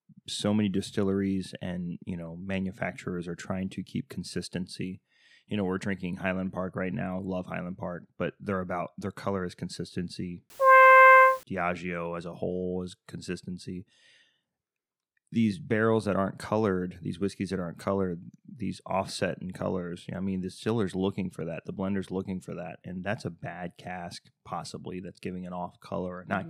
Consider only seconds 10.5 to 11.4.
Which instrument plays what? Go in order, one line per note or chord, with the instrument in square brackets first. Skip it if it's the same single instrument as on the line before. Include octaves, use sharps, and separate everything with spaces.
[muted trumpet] C5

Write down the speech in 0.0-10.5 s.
so many distilleries and you know manufacturers are trying to keep consistency. You know, we're drinking Highland Park right now. Love Highland Park, but they're about their color is consistency.